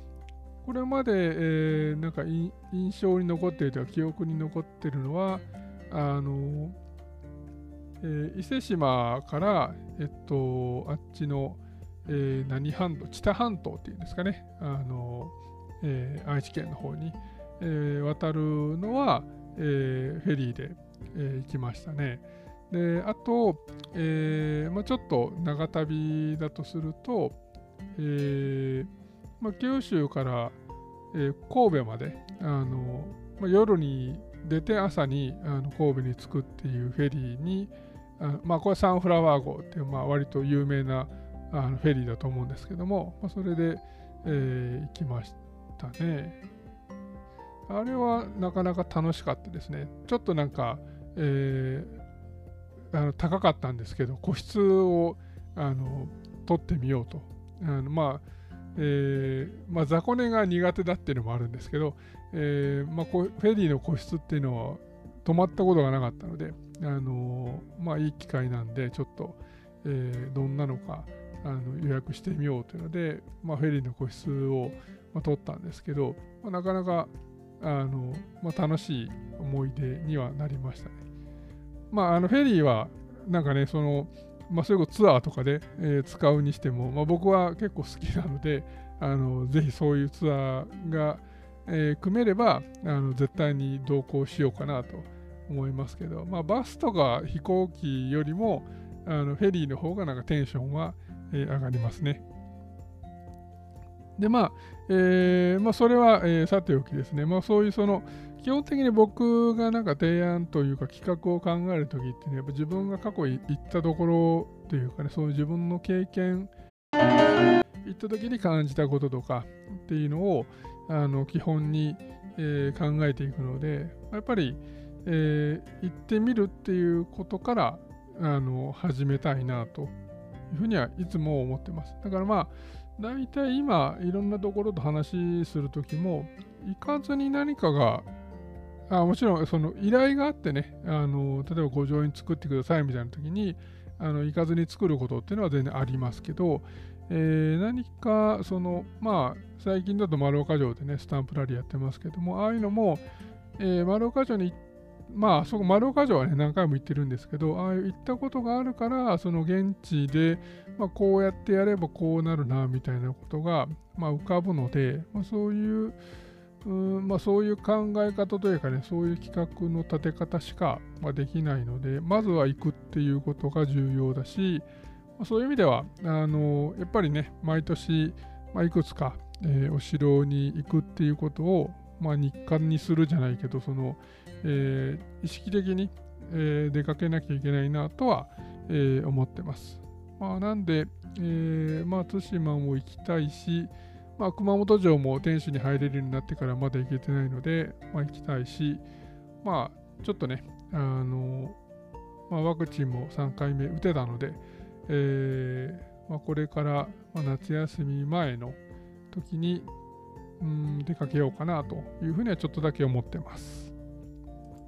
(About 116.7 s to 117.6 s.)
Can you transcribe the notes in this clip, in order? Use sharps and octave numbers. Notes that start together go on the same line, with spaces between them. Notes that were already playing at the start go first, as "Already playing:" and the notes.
D4
B2 D#4
D4
G#3 D#4
B2 F4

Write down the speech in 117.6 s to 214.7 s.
行った時に感じたこととかっていうのを、あの、基本に、えー、考えていくので、やっぱり、えー、行ってみるっていうことから、あの、始めたいなというふうにはいつも思ってます。だからまあ、大体今、いろんなところと話するときも、行かずに何かが、あもちろんその依頼があってね、あの例えば五条院作ってくださいみたいなときに、あの行かずに作ることっていうのは全然ありますけど、えー、何かそのまあ最近だと丸岡城でねスタンプラリーやってますけどもああいうのも、えー、丸岡城にまあ、そこ、丸岡城はね、何回も行ってるんですけど、ああいう行ったことがあるから、その現地で、まあ、こうやってやればこうなるな、みたいなことが、まあ、浮かぶので、まあ、そういう、うんまあ、そういう考え方というかね、そういう企画の立て方しか、ま、できないので、まずは行くっていうことが重要だし、ま、そういう意味では、あのやっぱりね、毎年、まあ、いくつか、えー、お城に行くっていうことを、まあ、日課にするじゃないけど、その、えー、意識的に、えー、出かけなきゃいけないなとは、えー、思ってます。まあ、なんで、えまあ、対馬も行きたいし、まあ、熊本城も天守に入れるようになってからまだ行けてないので、まあ、行きたいし、まあ、ちょっとね、あの まあ、ワクチンも3回目打てたので、えーまあ、これから、ま、夏休み前の時にうん出かけようかなというふうにはちょっとだけ思ってます。